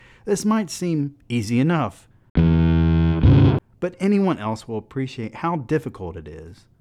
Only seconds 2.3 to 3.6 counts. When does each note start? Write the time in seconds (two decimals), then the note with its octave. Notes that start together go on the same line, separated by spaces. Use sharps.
2.37 E2
3.23 D2 G2 C3 C#4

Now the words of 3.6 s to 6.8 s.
but anyone else will appreciate how difficult it is.